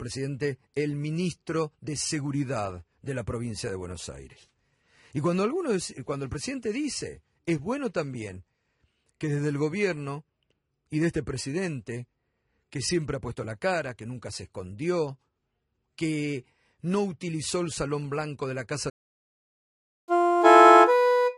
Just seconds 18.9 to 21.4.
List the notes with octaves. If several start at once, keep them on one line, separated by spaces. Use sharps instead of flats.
F4
E4 F4 A4 G#5
B4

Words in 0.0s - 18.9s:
presidente el ministro de Seguridad de la provincia de Buenos Aires. Y cuando, algunos, cuando el presidente dice, es bueno también que desde el gobierno y de este presidente, que siempre ha puesto la cara, que nunca se escondió, que no utilizó el Salón Blanco de la Casa